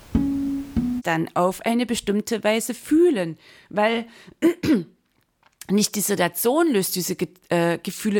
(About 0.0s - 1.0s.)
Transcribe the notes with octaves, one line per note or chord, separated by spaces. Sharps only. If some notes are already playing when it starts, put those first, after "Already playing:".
C#4
B3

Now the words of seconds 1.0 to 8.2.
dann auf eine bestimmte Weise fühlen, weil nicht die Situation löst diese äh, Gefühle